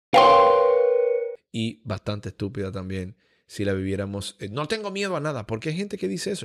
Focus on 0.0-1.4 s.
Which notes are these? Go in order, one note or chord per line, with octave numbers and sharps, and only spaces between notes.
A#4 B4 C#5 F5 G5 C6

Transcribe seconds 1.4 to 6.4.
y bastante estúpida también si la viviéramos. Eh, no tengo miedo a nada, porque hay gente que dice eso.